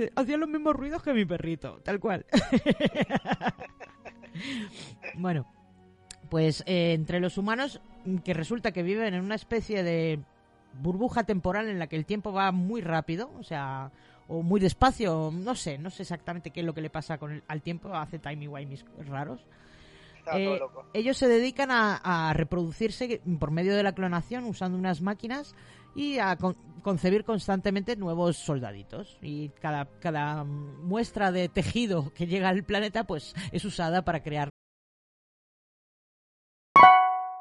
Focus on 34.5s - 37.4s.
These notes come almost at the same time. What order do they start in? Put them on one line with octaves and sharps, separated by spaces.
C#6 B5 F#5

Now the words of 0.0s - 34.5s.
Hacían los mismos ruidos que mi perrito, tal cual. bueno, pues eh, entre los humanos, mm, que resulta que viven en una especie de burbuja temporal en la que el tiempo va muy rápido, o sea, o muy despacio, no sé, no sé exactamente qué es lo que le pasa con el- al tiempo, hace timey-wimey raros. Eh, ellos se dedican a, a reproducirse por medio de la clonación usando unas máquinas y a con- concebir constantemente nuevos soldaditos. Y cada, cada muestra de tejido que llega al planeta pues es usada para crear